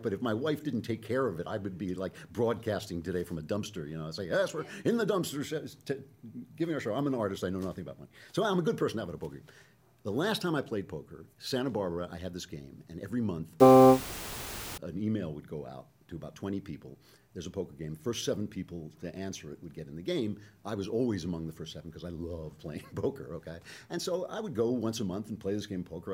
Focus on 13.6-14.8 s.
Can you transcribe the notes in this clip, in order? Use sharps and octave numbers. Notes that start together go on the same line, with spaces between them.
C3